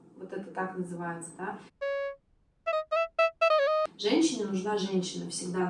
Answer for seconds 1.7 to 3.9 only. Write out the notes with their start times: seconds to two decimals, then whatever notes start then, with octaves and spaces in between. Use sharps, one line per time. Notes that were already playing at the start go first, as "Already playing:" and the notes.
1.81 C#5
2.67 E5
2.73 D#5
2.92 D#5
2.96 E5
3.19 E5
3.41 E5
3.50 D#5
3.59 C#5
3.67 D#5